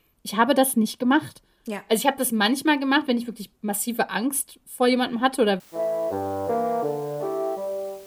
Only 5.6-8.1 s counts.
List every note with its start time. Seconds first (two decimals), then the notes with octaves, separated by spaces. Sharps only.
5.73 E3 A3 E4
6.10 G2
6.47 E3 A#3
6.83 D3
7.20 A3 E4 G4
7.56 G3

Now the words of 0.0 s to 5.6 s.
Ich habe das nicht gemacht. Ja. Also ich habe das manchmal gemacht, wenn ich wirklich massive Angst vor jemandem hatte oder